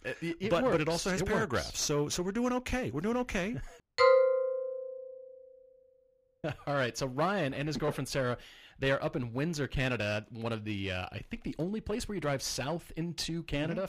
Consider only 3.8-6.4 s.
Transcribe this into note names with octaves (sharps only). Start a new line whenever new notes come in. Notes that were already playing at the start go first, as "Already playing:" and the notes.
B4 C5 C6 D#6 F6